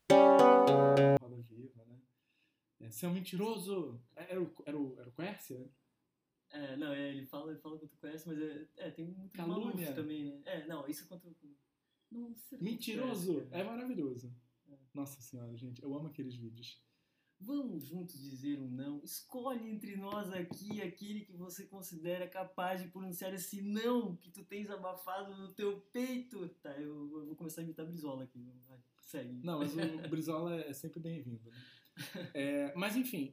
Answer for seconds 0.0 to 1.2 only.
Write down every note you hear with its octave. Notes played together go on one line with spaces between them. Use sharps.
G3 C#4
B3
C#3
C#3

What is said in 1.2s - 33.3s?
Roda Viva, né? É, Você é um mentiroso! Era o, era o, era o Quércia? É, não, é, ele fala, ele fala que tu conhece, mas é, é tem muito Calúnia. Também, né? É, não, isso é contra o... Nossa, Mentiroso! conhece, É maravilhoso. É. Nossa senhora, gente, eu amo aqueles vídeos. Vamos juntos dizer um não. Escolhe entre nós aqui aquele que você considera capaz de pronunciar esse não que tu tens abafado no teu peito. Tá, eu, eu vou começar a imitar Brizola aqui. Vai, segue. Não, mas o Brizola é sempre bem-vindo. Né? É, mas enfim,